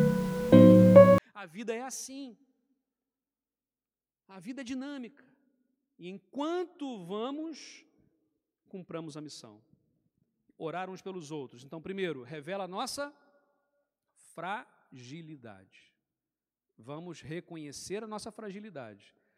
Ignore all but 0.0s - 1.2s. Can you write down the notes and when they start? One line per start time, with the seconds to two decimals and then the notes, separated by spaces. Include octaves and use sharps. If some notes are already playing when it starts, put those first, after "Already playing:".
Already playing: D#3 F#3 A3 B4
0.52 A2 F#3 B3 D#4 C5
0.96 C#5